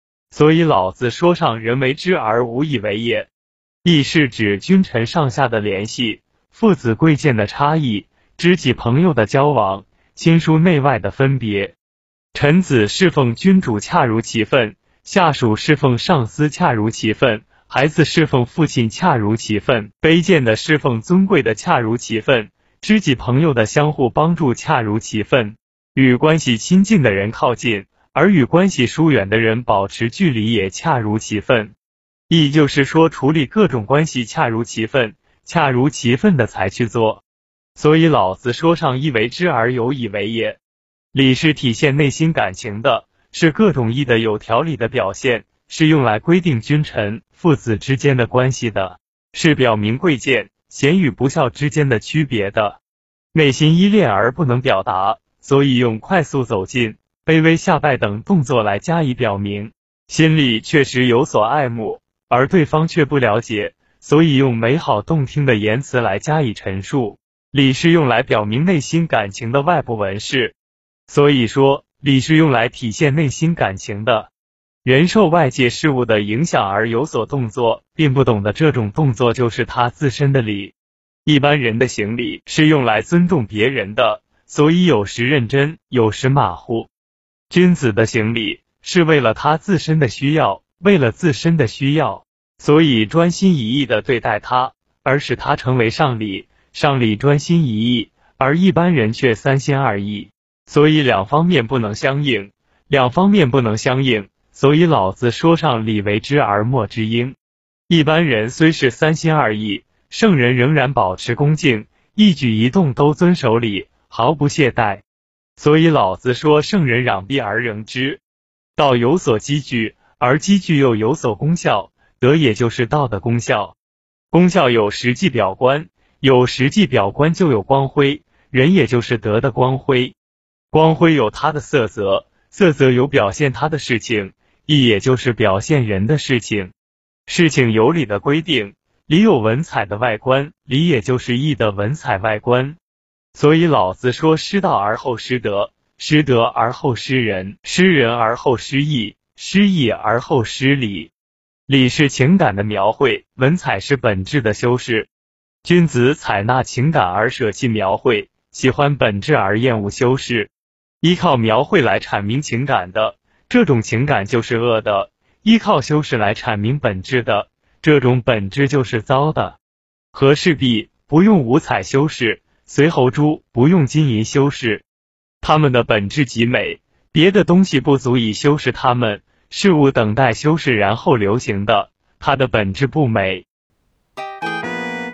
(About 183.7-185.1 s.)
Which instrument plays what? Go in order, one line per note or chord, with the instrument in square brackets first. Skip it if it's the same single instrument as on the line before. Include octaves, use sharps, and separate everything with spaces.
[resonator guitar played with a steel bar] G4 D#5 G5
[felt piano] E3 A3 E4 [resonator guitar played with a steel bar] G#4 G#5 [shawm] G5
[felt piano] A#1 F3 [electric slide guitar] A#3 B3 [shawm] B4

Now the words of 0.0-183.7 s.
所以老子说上人为之而无以为也，亦是指君臣上下的联系，父子贵贱的差异，知己朋友的交往，亲疏内外的分别。臣子侍奉君主恰如其分，下属侍奉上司恰如其分，孩子侍奉父亲恰如其分，卑贱的侍奉尊贵的恰如其分，知己朋友的相互帮助恰如其分，与关系亲近的人靠近。而与关系疏远的人保持距离也恰如其分，亦就是说，处理各种关系恰如其分，恰如其分的才去做。所以老子说上义为之而有以为也。礼是体现内心感情的，是各种义的有条理的表现，是用来规定君臣、父子之间的关系的，是表明贵贱、贤与不孝之间的区别的。内心依恋而不能表达，所以用快速走近。卑微下拜等动作来加以表明，心里确实有所爱慕，而对方却不了解，所以用美好动听的言辞来加以陈述。礼是用来表明内心感情的外部文饰，所以说礼是用来体现内心感情的。人受外界事物的影响而有所动作，并不懂得这种动作就是他自身的礼。一般人的行礼是用来尊重别人的，所以有时认真，有时马虎。君子的行礼是为了他自身的需要，为了自身的需要，所以专心一意的对待他，而使他成为上礼。上礼专心一意，而一般人却三心二意，所以两方面不能相应，两方面不能相应，所以老子说上礼为之而莫之应。一般人虽是三心二意，圣人仍然保持恭敬，一举一动都遵守礼，毫不懈怠。所以老子说：“圣人攘臂而仍之，道有所积聚，而积聚又有所功效。德也就是道的功效，功效有实际表观，有实际表观就有光辉。人也就是德的光辉，光辉有它的色泽，色泽有表现它的事情，义也就是表现人的事情。事情有理的规定，理有文采的外观，理也就是义的文采外观。”所以老子说：“失道而后失德，失德而后失仁，失仁而后失义，失义而后失礼。礼是情感的描绘，文采是本质的修饰。君子采纳情感而舍弃描绘，喜欢本质而厌恶修饰。依靠描绘来阐明情感的这种情感就是恶的；依靠修饰来阐明本质的这种本质就是糟的。和氏璧不用五彩修饰。”随侯珠不用金银修饰，它们的本质极美，别的东西不足以修饰它们。事物等待修饰然后流行的，它的本质不美。